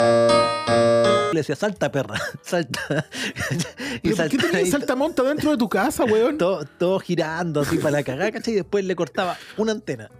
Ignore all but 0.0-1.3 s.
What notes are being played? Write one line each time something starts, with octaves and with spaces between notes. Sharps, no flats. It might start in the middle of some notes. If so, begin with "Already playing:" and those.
Already playing: A#2
D#4
A#2
G#3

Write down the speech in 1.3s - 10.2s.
le decía, salta, perra, salta. ¿Pero ¿Por qué tenías y- saltamonta dentro de tu casa, weón? todo, todo girando así para la cagada, ¿cachai? Y después le cortaba una antena.